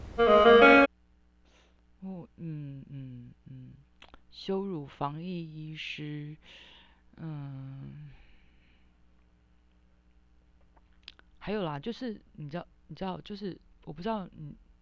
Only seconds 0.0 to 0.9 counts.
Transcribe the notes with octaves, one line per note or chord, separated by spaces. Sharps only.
A#3
G#3
A#3
C#4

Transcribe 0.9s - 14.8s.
哦，嗯嗯嗯，羞辱防疫医师，嗯，还有啦，就是你知道，你知道，就是我不知道，嗯，